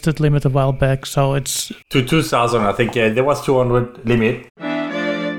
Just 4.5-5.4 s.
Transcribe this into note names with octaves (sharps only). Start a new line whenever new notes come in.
E3 B3 D4 E5
F3 A3 D4 D5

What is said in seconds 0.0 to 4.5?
that limit a while back, so it's to 2000. I think yeah, there was 200 limit